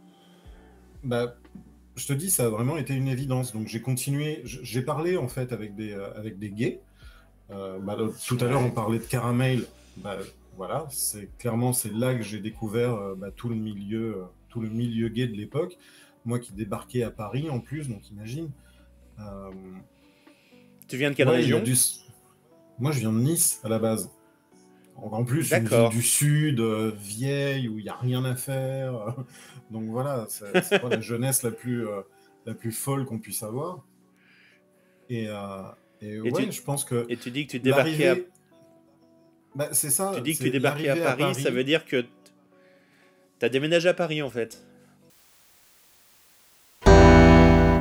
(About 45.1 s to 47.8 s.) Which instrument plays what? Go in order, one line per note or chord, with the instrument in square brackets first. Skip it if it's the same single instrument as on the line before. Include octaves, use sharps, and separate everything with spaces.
[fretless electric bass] G#1 E2 [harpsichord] G2 [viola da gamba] E3 B3